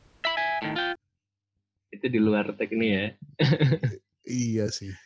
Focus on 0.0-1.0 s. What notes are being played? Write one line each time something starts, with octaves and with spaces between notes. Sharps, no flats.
E5 B5
E5 G#5
A2 D#3
F4 G5